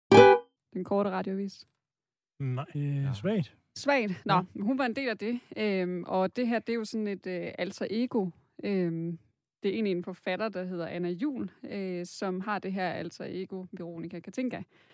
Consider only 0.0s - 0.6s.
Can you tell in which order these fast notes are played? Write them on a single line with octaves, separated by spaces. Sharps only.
G4 G#5 B4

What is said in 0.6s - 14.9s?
den korte radiovis? Nej. Øh, svagt. Svagt. Nå, ja. hun var en del af det. Øhm, og det her, det er jo sådan et øh, alter ego. Øhm, det er egentlig en forfatter, der hedder Anna Jul, øh, som har det her alter ego, Veronika Katinka.